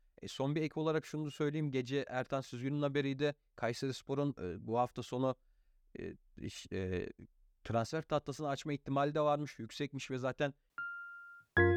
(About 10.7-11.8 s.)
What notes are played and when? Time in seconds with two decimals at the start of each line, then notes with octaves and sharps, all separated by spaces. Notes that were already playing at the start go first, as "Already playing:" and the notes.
10.78 F6
11.57 F#2 F4 A#4 G#6 B6